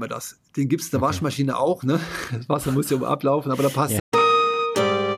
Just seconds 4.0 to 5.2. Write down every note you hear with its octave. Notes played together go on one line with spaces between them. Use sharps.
A#4 D#6
G#2 G3 G4 D5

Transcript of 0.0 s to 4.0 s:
wir das. Den gibt's der okay. Waschmaschine auch, ne? Das Wasser muss ja ablaufen, aber da passt ja.